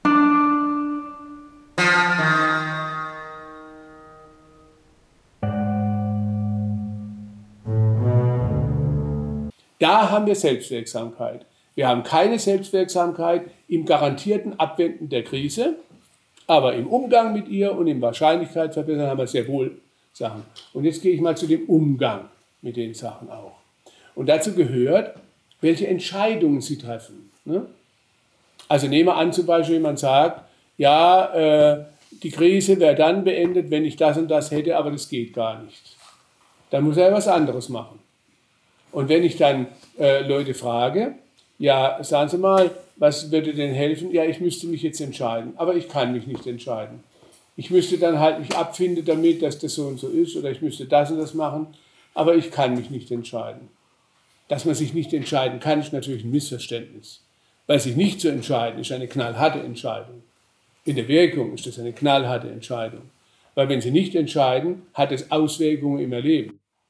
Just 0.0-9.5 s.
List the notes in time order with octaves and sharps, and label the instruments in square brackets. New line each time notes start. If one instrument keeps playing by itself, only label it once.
[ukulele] D4
[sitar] F3
D#3
[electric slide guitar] G#2 C5 D5 F#5
[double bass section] A2
B2
D2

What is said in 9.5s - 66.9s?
Da haben wir Selbstwirksamkeit. Wir haben keine Selbstwirksamkeit im garantierten Abwenden der Krise, aber im Umgang mit ihr und im Wahrscheinlichkeitsverbessern haben wir sehr wohl Sachen. Und jetzt gehe ich mal zu dem Umgang mit den Sachen auch. Und dazu gehört, welche Entscheidungen Sie treffen. Ne? Also nehmen wir an, zum Beispiel, jemand sagt, ja, äh, die Krise wäre dann beendet, wenn ich das und das hätte, aber das geht gar nicht. Dann muss er was anderes machen. Und wenn ich dann äh, Leute frage, ja, sagen Sie mal, was würde denn helfen? Ja, ich müsste mich jetzt entscheiden, aber ich kann mich nicht entscheiden. Ich müsste dann halt mich abfinden damit, dass das so und so ist, oder ich müsste das und das machen, aber ich kann mich nicht entscheiden. Dass man sich nicht entscheiden kann, ist natürlich ein Missverständnis. Weil sich nicht zu entscheiden, ist eine knallharte Entscheidung. In der Wirkung ist das eine knallharte Entscheidung. Weil wenn Sie nicht entscheiden, hat es Auswirkungen im Erleben.